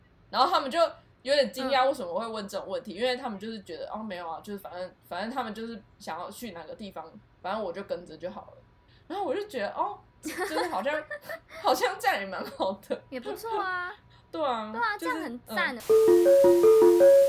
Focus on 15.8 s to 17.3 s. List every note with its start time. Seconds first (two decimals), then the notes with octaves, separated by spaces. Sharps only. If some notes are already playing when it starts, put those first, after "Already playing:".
15.90 A4
16.08 F4
16.26 C#5
16.44 F4
16.63 A4
16.82 F4
17.00 C#5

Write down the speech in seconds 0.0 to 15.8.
然后他们就。有点惊讶，为什么会问这种问题？因为他们就是觉得哦，没有啊，就是反正反正他们就是想要去哪个地方，反正我就跟着就好了。然后我就觉得哦，就是好像好像这样也蛮好的，也不错啊。对啊，对啊，这样很赞的。